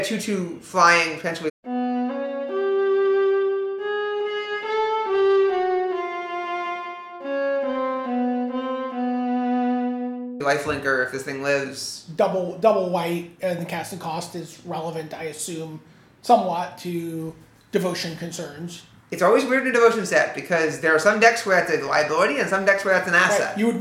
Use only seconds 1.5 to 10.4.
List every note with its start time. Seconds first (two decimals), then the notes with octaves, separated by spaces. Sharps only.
1.67 B3
2.09 C#4
2.52 G4
3.80 G#4
4.23 G#4
4.66 A4
5.09 G4
5.52 F#4
5.95 F4
7.23 C#4
7.66 C4
8.08 B3
8.51 C4
8.94 B3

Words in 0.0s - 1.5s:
two-two flying potentially